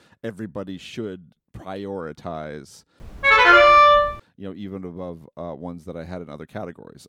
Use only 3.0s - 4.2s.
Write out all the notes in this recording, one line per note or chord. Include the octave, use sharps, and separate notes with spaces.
C#5
A4
B4
F4
D5